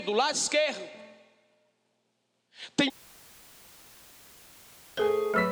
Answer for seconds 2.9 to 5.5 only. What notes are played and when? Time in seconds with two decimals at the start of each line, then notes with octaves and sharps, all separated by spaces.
4.97 A3 G#4 A#4 C5 G#5
5.34 F#3 A3 B4 E6 B6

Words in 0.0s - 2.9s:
do lado esquerdo, tem